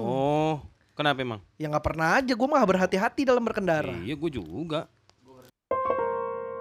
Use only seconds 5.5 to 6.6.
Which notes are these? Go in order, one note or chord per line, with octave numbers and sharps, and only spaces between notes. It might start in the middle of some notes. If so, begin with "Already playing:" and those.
C5 C6
C#6
C5 C6
A#4 A#5